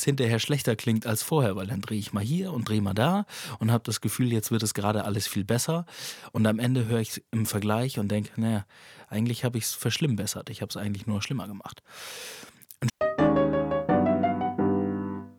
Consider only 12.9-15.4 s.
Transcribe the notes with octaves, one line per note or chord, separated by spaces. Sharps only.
D#5
D#2 D#3 G#3 C#4 D5
C#5
C#5
C#5
G2 D#3 F#3 B3 D5
E5
F5
F#5
G2 D#3 G3 B3